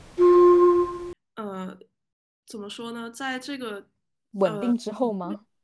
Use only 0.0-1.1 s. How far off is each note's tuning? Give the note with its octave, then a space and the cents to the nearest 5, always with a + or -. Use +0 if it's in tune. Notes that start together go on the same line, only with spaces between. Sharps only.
F4 +20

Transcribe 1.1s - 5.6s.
呃怎么说呢？在这个稳定之后吗？